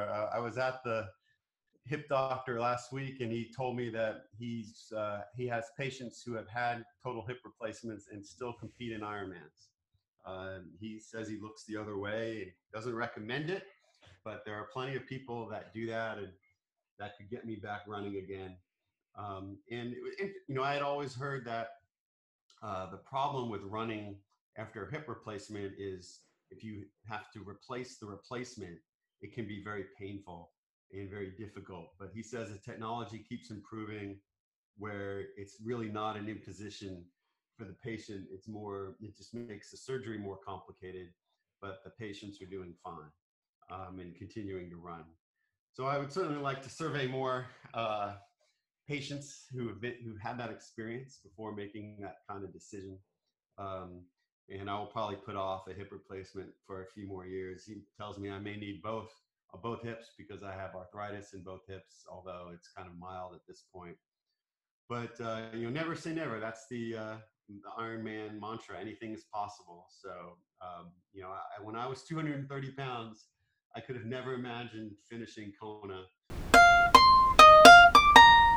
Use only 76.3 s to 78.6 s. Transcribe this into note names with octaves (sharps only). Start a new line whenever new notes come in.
F5
C6
D#5
F5
D6
A#5